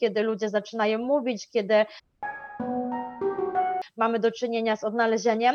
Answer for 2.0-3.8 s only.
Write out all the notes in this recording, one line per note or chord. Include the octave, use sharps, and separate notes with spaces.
G#5
B3
A#5
G4
F#4
F#5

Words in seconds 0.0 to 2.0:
kiedy ludzie zaczynają mówić, kiedy